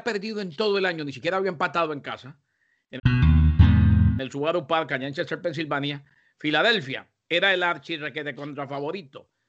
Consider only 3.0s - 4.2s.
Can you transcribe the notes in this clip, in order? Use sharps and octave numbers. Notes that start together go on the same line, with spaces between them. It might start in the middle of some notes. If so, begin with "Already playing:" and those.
B2
D#2
E2 G#2 C3 B3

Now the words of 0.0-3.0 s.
perdido en todo el año, ni siquiera había empatado en casa, en